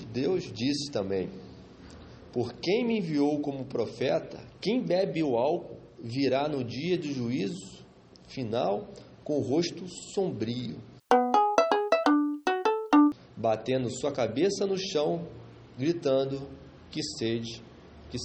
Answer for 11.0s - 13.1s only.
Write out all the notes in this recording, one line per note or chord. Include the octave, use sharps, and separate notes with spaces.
B3
G#4
E5
G#4
E5
D4
F#4
A4
D4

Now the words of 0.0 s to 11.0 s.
Deus disse também: Por quem me enviou como profeta, quem bebe o álcool virá no dia do juízo final com o rosto sombrio,